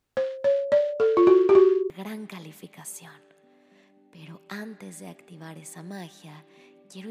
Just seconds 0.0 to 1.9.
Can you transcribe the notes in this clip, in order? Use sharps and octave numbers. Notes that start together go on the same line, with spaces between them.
C5
C#5
D5
A4
F4
F#4
G4
F#4